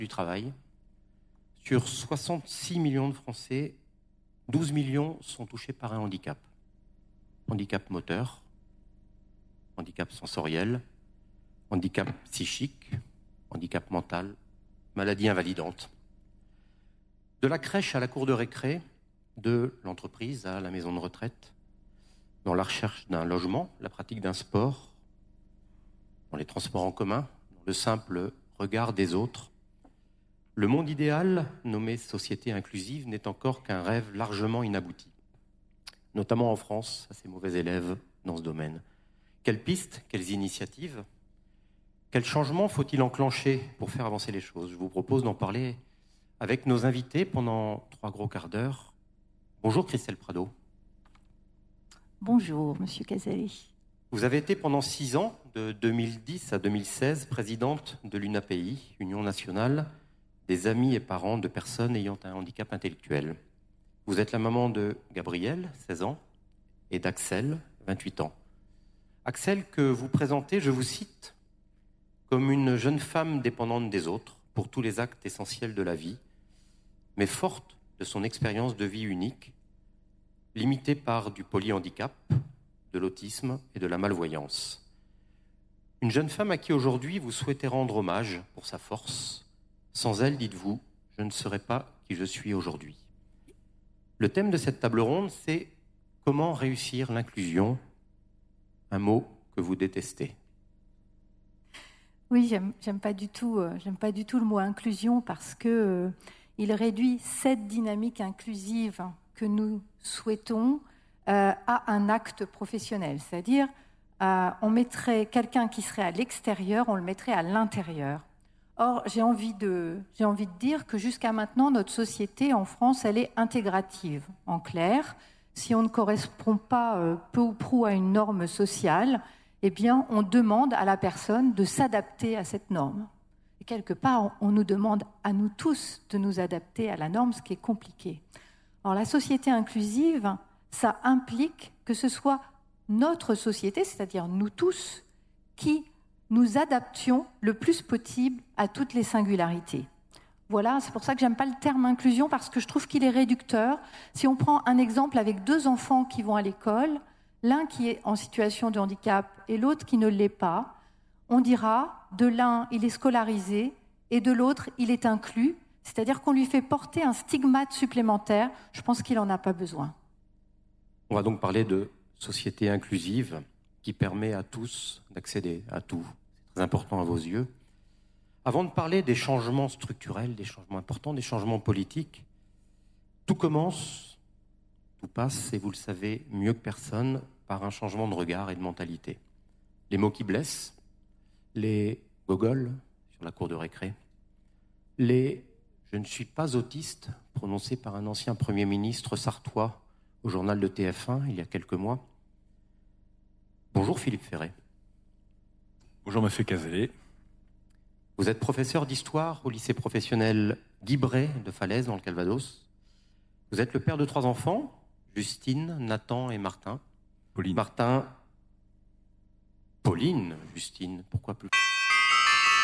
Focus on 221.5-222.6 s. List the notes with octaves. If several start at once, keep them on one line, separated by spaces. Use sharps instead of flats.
C#6 G6 B6 D7 E7 G7
D#6 C7 D7
D#6 E6 B6 C#7 F7
C#6 D6 A6 C7 D7
C#6 D#6 B6 E7 F7